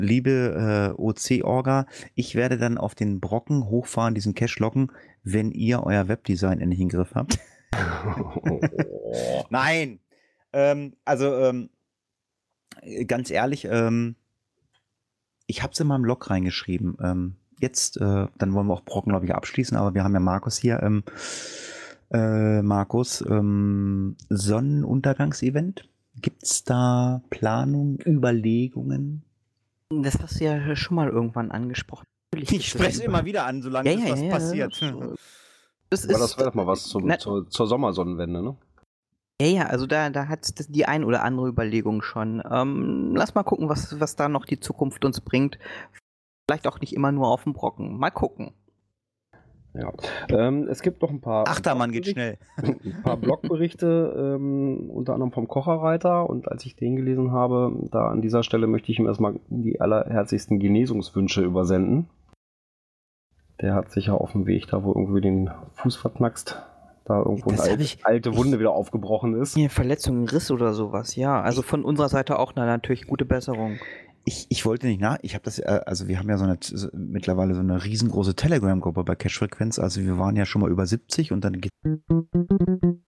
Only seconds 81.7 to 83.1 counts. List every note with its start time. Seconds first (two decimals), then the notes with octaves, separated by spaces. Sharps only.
81.85 D#3
82.10 E3
82.35 F3
82.51 G3
82.60 F3
82.67 F#3
82.83 F3